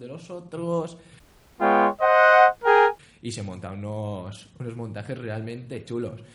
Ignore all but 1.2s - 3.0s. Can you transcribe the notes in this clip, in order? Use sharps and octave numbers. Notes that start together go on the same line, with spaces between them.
G#3 B3 F4 C#5 G5
C5 D#5 F#5
G#4 A#4 G5 G#5